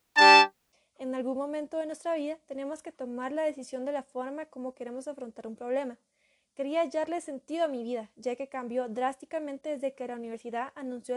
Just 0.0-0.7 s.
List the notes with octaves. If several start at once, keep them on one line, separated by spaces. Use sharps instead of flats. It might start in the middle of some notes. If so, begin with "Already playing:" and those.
G3 D4 G4 A5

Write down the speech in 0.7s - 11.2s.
En algún momento de nuestra vida tenemos que tomar la decisión de la forma como queremos afrontar un problema. Quería hallarle sentido a mi vida, ya que cambió drásticamente desde que la universidad anunció